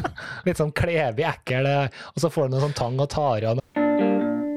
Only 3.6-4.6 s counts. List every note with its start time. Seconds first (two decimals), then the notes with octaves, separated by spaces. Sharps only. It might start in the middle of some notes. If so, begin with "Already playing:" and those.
3.76 A#2 D4
3.99 G3 A#3
4.21 A#2